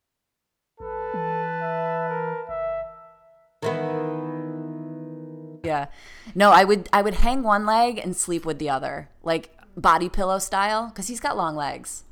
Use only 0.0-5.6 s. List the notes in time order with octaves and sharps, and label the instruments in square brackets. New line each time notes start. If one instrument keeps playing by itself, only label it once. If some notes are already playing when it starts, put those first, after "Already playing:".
[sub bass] A1 [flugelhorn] A4 [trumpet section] B4 A5
[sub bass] E3
[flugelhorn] E5
A#4
[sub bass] F#1 [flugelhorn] E5
[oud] D#3 E3 B3